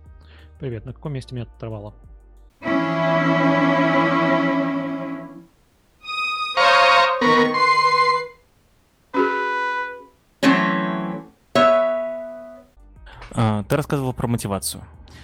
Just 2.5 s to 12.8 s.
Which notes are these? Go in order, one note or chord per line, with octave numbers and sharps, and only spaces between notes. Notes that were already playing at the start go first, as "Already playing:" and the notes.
E3 F3 B3 C#4 D4 E4
D#6
C5 C#5 F5 A#5 C#6 D#6
D#3 B3 A#4 C#6
B4 C6 C7
C#4 F#4 G#4 B4
E3 F#3 A3 C4 C#4
B3 C#5 E5